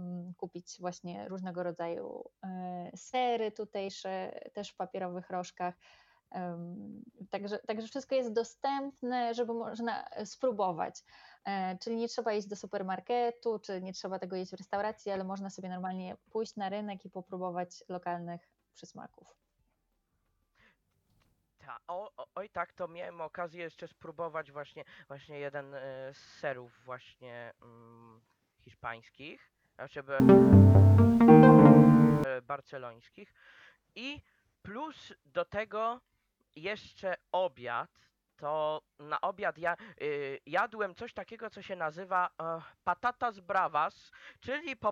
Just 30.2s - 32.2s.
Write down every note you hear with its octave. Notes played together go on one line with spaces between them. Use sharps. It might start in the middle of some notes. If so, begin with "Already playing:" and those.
Already playing: C3 A3 A#3
G3
G2
G2
A#3
A#3
D#3
D#3 C5
D3
A#3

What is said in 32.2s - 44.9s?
barcelońskich i plus do tego jeszcze obiad, to na obiad ja y, jadłem coś takiego, co się nazywa y, patatas bravas, czyli po